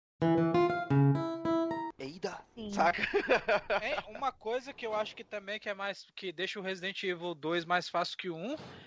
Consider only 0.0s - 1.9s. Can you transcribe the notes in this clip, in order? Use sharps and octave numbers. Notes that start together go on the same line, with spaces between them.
E3
E3
F4
F5
C#3
E4
E4
A#5